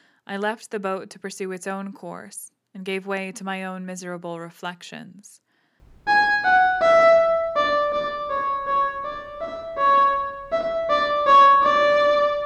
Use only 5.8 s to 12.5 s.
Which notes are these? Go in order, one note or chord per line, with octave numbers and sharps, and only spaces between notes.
G#5
F#5
E5
D5
D5
C#5
C#5
D5
E5
C#5
E5
D5
C#5
D5